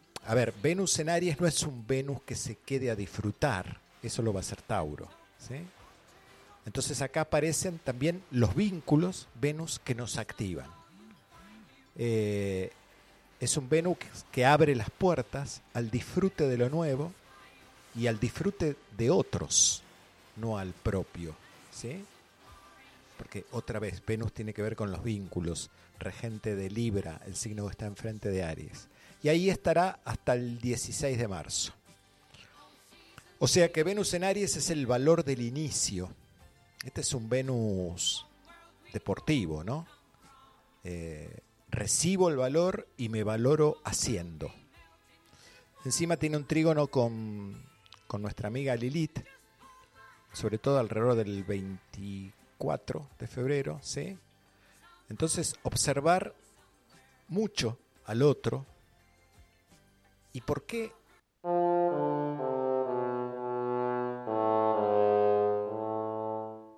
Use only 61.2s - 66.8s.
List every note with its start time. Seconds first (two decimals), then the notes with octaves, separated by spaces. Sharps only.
61.45 F3
61.91 D3
62.39 C3
62.86 B2
63.33 B2
64.27 A2
64.74 G#2
65.67 A2